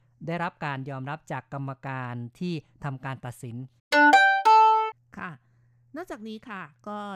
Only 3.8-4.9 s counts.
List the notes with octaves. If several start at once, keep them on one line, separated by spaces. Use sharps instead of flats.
D4
G5
A4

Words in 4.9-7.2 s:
ค่ะนอกจากนี้ค่ะ ก็